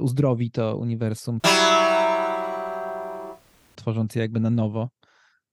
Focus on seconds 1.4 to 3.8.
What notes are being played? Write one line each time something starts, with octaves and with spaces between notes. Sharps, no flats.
F#3 G3 E4